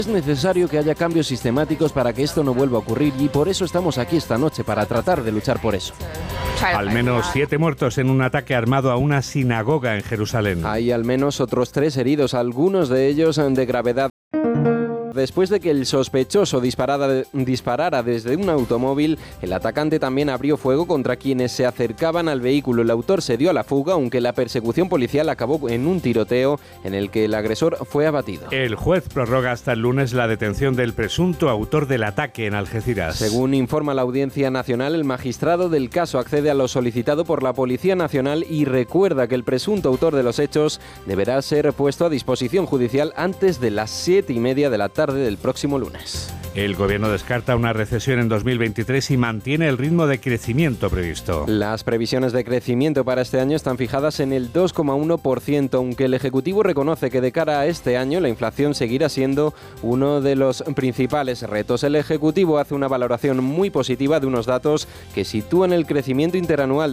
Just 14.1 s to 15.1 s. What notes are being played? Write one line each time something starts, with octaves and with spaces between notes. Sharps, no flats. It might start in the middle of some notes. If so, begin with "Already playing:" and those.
D#4
A#3
D3
A#3